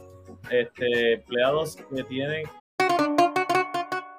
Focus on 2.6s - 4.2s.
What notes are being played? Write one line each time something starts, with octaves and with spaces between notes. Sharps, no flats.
F#4
F4
D4
F4
F#4
F4
F#4
F4
F#4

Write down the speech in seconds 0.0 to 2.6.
este, empleados que tienen